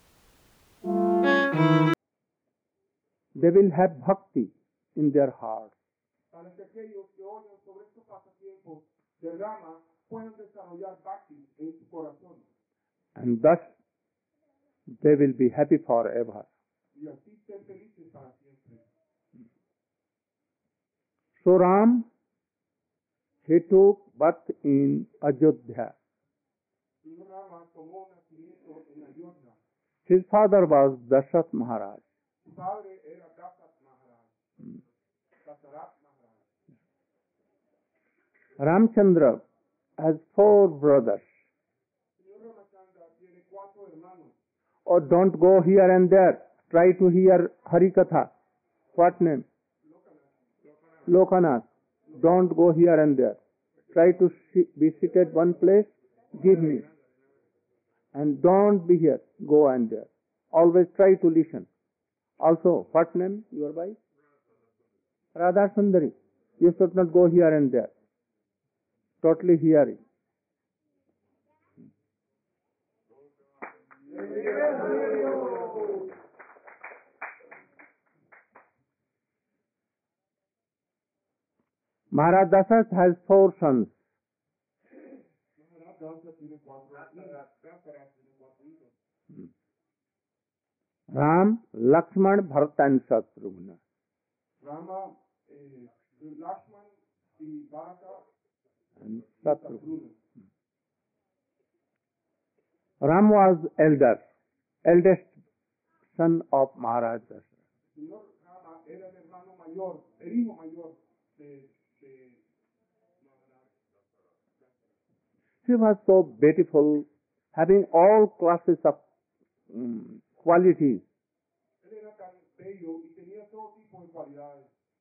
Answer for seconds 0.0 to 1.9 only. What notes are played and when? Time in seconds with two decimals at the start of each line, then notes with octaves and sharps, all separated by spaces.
0.85 G3 A3 F4
1.24 C#4
1.54 D#3 E3 E4